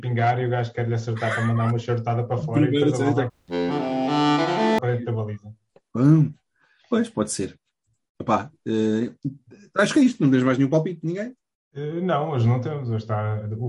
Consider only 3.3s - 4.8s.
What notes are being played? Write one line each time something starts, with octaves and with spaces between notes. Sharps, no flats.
F2
D3
C3
D3
E3
F3
A3